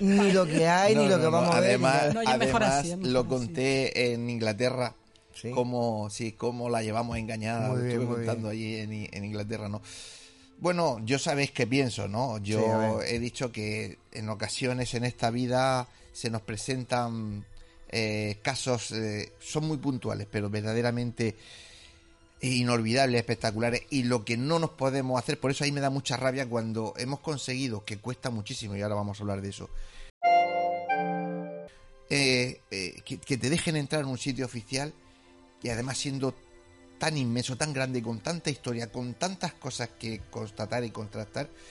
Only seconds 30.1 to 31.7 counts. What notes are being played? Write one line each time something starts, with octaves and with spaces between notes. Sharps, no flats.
G2 F3 F5
D3 F3 G5